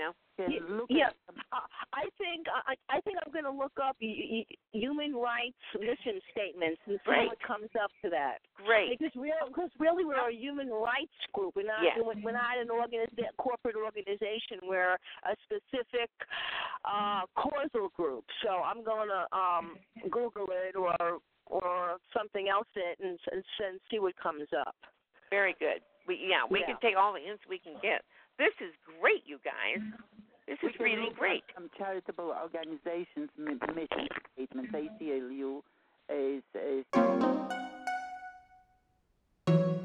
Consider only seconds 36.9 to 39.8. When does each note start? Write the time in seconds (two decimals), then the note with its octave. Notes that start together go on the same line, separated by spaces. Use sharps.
36.93 G3 A#3 C4 F4 G4 C#5
37.21 C4 D#4
37.50 F#5
37.87 F#5
39.47 E3 F#3 C#5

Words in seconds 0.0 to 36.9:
know. Yeah, I think I, I think I'm going to look up y- y- human rights mission statements and see Great. what comes up to that. Great. Because real, because really we're a human rights group. We're not Yes. we're we're not an organiz- corporate organization. We're a specific uh, causal group. So I'm going to um, Google it or or something else it and, and, and see what comes up. Very good. We yeah, we Yeah. can take all the hints we can get. This is great, you guys. This is really great. Some charitable organizations' mission statements. ACLU is is